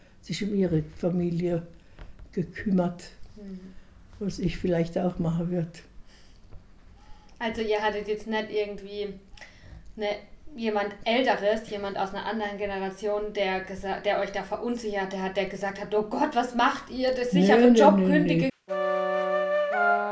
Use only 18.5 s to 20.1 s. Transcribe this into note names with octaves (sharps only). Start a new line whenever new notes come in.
F#3 D5
G#3 F5 F#5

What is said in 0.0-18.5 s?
sich um ihre Familie gekümmert, Hm. was ich vielleicht auch machen würde. Also ihr hattet jetzt nicht irgendwie eine, jemand Älteres, jemand aus einer anderen Generation, der, der euch da verunsichert hat, der gesagt hat, oh Gott, was macht ihr? Das sichere Nee, Job, nee, nee.